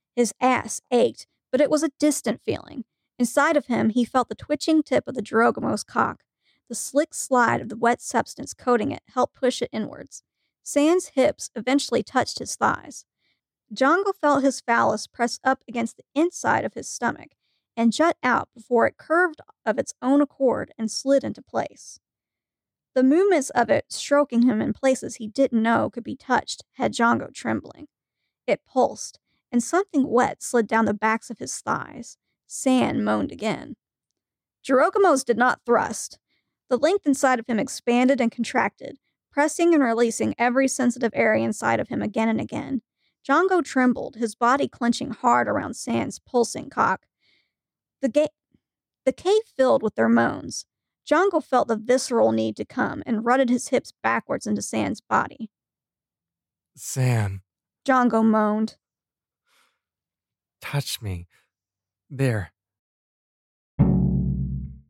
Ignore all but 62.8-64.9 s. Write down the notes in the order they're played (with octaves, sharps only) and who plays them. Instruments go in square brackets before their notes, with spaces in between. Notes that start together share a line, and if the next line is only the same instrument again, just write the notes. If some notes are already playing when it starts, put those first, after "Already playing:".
[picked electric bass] C2 C#3 F#3 A3